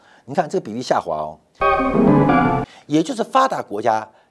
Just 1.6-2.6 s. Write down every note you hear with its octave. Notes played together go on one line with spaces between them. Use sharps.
G4 C#5 D#5 G5 C#6 D#6
C4
E3 G3 G#3 A#3
D3 C4 D4 G#4 B4
F3 B3 F5 F#5 G#5 D6
C3 A4